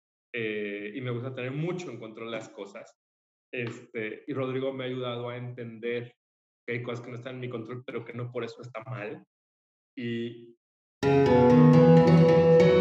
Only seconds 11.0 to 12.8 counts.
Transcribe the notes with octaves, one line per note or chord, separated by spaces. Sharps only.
C#3
B2
D#3
E3
E3
F#3
E3
E3
F#3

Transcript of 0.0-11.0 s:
eh, y me gusta tener mucho en control las cosas. Este, y Rodrigo me ha ayudado a entender que hay cosas que no están en mi control, pero que no por eso está mal. Y,